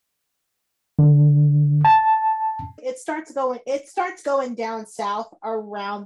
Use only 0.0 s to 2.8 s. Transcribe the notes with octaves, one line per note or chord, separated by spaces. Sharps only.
D3
A5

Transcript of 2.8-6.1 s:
it starts going it starts going down south around